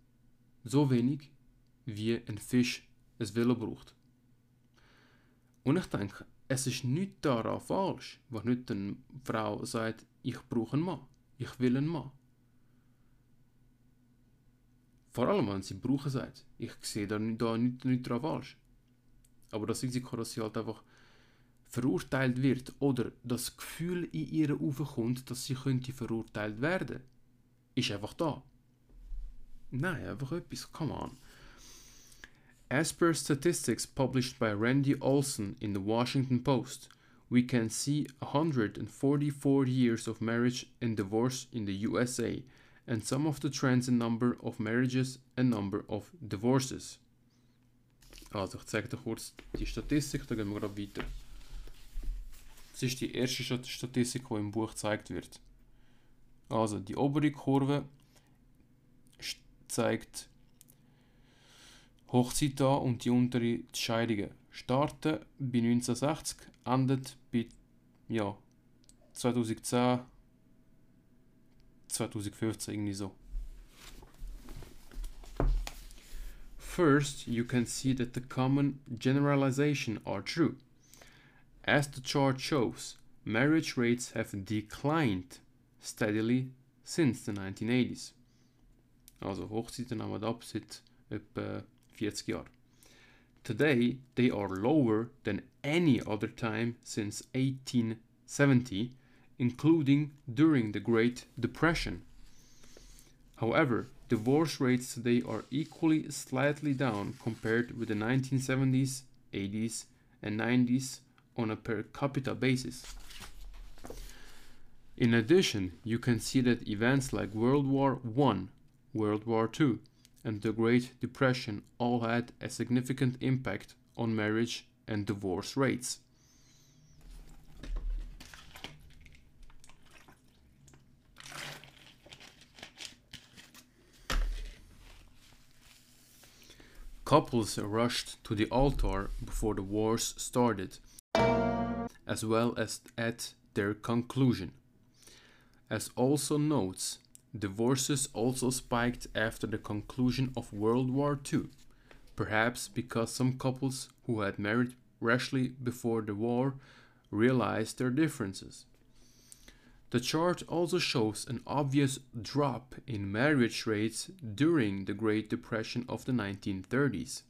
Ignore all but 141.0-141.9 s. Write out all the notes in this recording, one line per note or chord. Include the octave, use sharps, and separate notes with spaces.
B1 A#3 E4 A#4